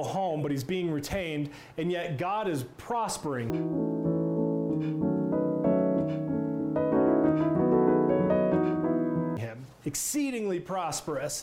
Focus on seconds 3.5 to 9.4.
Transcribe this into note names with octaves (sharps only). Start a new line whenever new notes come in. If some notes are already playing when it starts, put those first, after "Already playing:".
Already playing: E3 D#4 F#4
C#4
A3
E3 A4 C#5
A3 C#4
D#3
F#3 A3 C#4
D#3 B4 D#5
F#3 A3 C#4 C#5 E5
D#3
C#4
A3
D#3
B4 D#5
A3 C#4 D#4 F#4
E4
D#3 D#4
E4
F#3 B3 D#4 F#4
F#4 A4
D#3 G#4 B4
A4 C#5
F#3 B3
B4 D#5
E3 D#4 F#4
F#4
B3 E4
E3